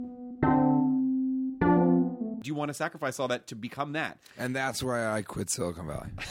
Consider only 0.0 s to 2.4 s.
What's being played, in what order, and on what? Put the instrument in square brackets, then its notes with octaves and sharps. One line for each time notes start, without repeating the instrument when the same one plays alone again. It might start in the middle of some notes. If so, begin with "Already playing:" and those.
Already playing: [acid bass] B3
[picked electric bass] D3 [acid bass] C4
[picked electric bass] F3 [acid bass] D4
[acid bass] B3
C4
B3
A3